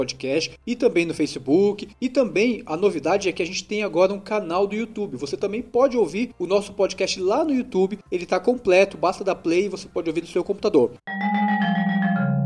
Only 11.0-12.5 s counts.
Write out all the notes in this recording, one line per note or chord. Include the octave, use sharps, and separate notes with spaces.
G3
G#3
G#3
G3
F3
G3
G3
F3
C#3